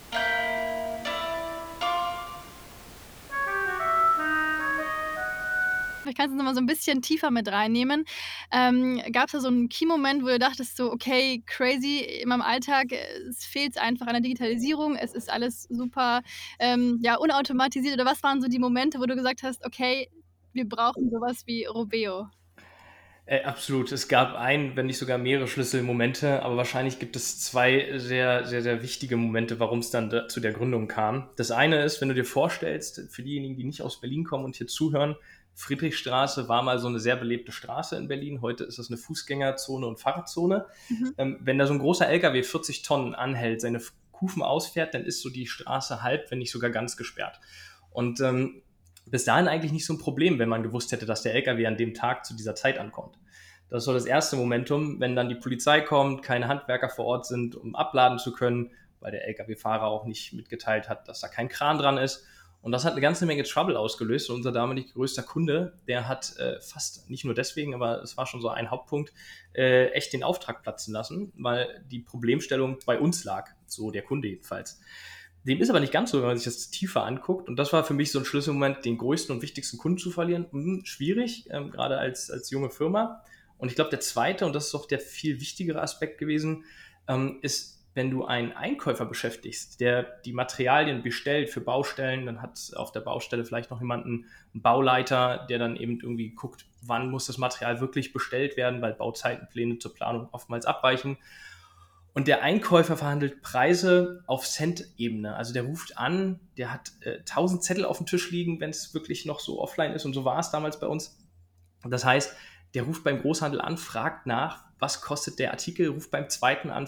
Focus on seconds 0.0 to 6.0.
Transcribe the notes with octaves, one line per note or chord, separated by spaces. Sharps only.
A#3 E4 G6
E4 D5
F4 D6
C#5
G4
F#4
E5
D#4
C#5
D#5
F#5